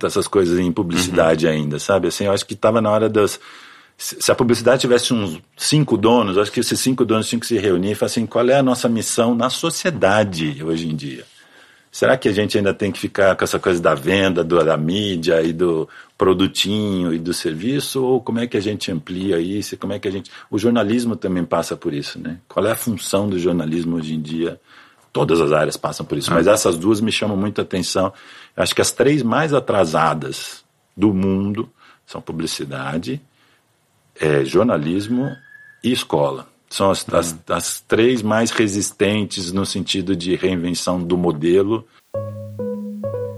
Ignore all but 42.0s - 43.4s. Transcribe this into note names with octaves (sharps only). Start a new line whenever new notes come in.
G#2 C#5
G#3 B4
G#2 C#5
B4